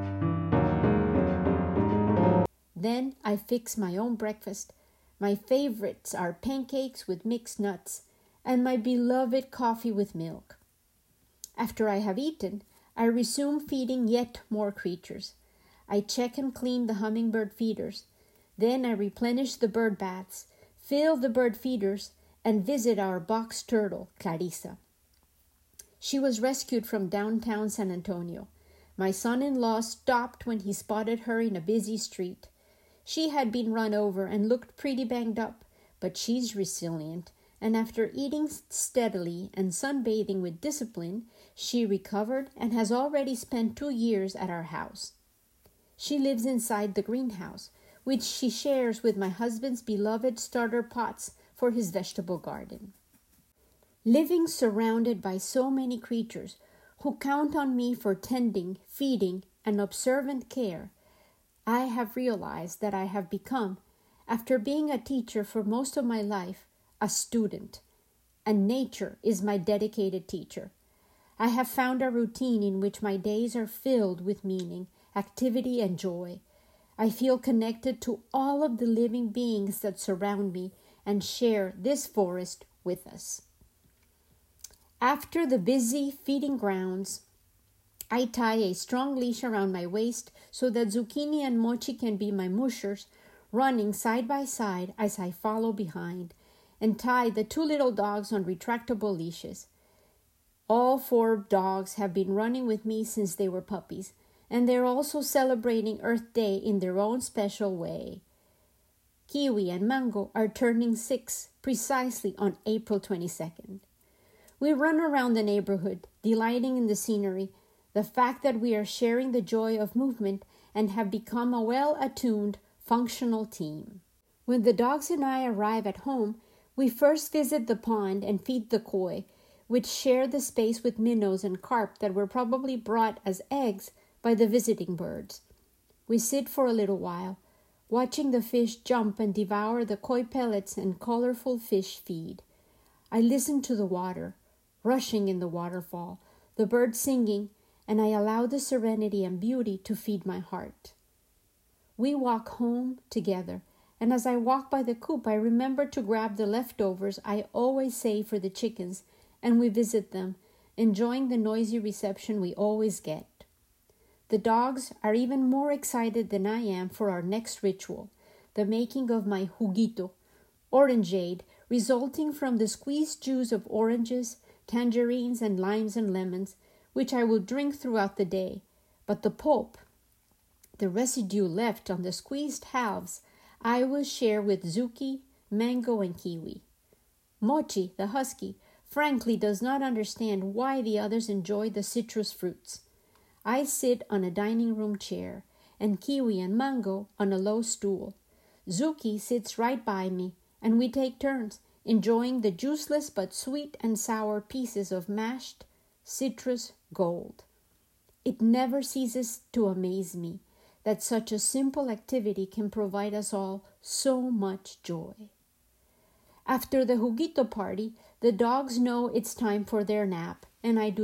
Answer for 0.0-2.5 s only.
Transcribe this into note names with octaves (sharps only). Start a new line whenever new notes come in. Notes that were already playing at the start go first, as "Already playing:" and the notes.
Already playing: G2
E3
D#2 F#3
D#2 G#3
F2 F#3
F2 G3
G#2 G3
G#3
G#2 A3
F3
F#3